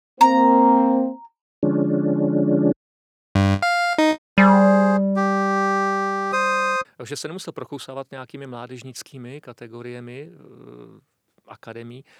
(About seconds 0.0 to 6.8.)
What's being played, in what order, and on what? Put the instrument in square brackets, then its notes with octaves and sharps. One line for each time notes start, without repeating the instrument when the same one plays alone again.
[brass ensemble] A#3 C4 [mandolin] A#5
[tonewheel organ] D3 F3 G#3 C#4 D4
[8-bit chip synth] G2
F5
D#4
[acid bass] G3 [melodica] G#4 C5
[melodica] G4
C5 D#6